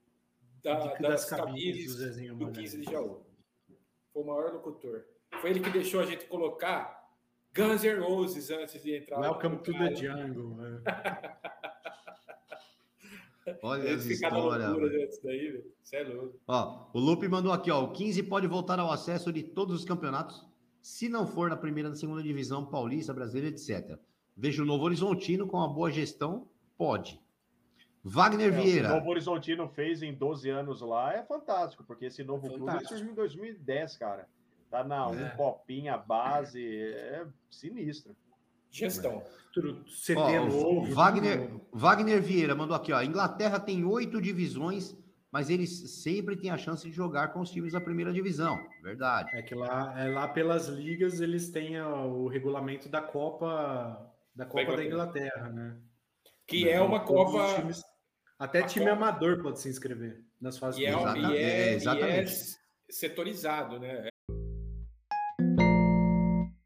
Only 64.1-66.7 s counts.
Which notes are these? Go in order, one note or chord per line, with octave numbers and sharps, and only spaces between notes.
A1
G#5
F3 B3
A#1 F3 A3 D5 A#5 C7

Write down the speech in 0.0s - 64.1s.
da, das, das camisas do, do 15 de Jaú. Foi o maior locutor. Foi ele que deixou a gente colocar Guns N' Roses antes de entrar. Welcome to the jungle. Né? Olha as histórias. Daí, é louco. Ó, o Lupe mandou aqui, ó. O 15 pode voltar ao acesso de todos os campeonatos se não for na primeira na segunda divisão paulista, brasileira, etc. Vejo o Novo Horizontino com uma boa gestão, pode. Wagner é, Vieira. O Novo Horizontino fez em 12 anos lá, é fantástico, porque esse novo fantástico. clube surgiu em 2010, cara. Tá na é. um copinha base, é sinistro. Gestão. Ó, Wagner, Wagner Vieira mandou aqui, ó. Inglaterra tem oito divisões mas eles sempre têm a chance de jogar com os times da primeira divisão, verdade. É que lá, é, lá pelas ligas eles têm o regulamento da Copa da Copa da Inglaterra, né? Que é uma Copa. Times, até time Copa... amador pode se inscrever nas fases. E é, e é, exatamente. E é setorizado, né?